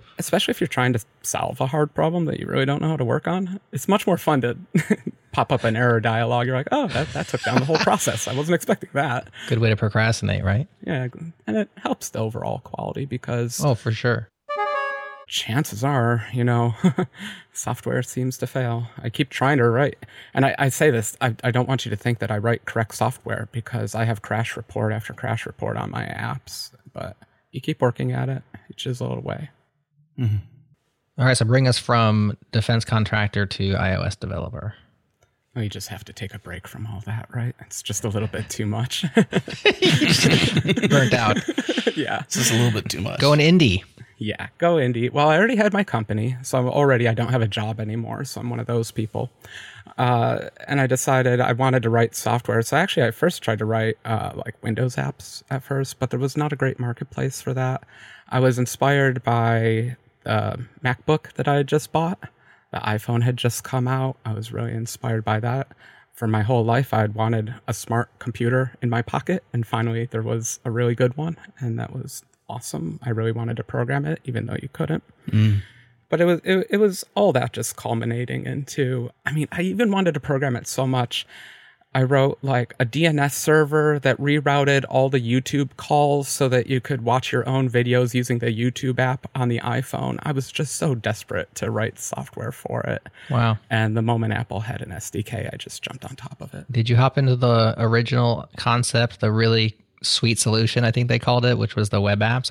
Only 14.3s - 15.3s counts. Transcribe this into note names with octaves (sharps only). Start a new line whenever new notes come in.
D5
G#4
D5
C#5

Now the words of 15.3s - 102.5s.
chances are, you know, software seems to fail. I keep trying to write, and I, I say this, I, I don't want you to think that I write correct software because I have crash report after crash report on my apps, but you keep working at it, you chisel it away. Mm-hmm. All right, so bring us from defense contractor to iOS developer. Well, you just have to take a break from all that, right? It's just a little bit too much. Burnt out. yeah. It's just a little bit too much. Going indie. Yeah, go indie. Well, I already had my company, so I'm already I don't have a job anymore, so I'm one of those people. Uh, and I decided I wanted to write software. So actually, I first tried to write uh, like Windows apps at first, but there was not a great marketplace for that. I was inspired by the MacBook that I had just bought. The iPhone had just come out. I was really inspired by that. For my whole life, I had wanted a smart computer in my pocket, and finally, there was a really good one, and that was awesome. I really wanted to program it, even though you couldn't. Mm. But it was it, it was all that just culminating into. I mean, I even wanted to program it so much. I wrote like a DNS server that rerouted all the YouTube calls so that you could watch your own videos using the YouTube app on the iPhone. I was just so desperate to write software for it. Wow. And the moment Apple had an SDK, I just jumped on top of it. Did you hop into the original concept, the really sweet solution I think they called it, which was the web apps?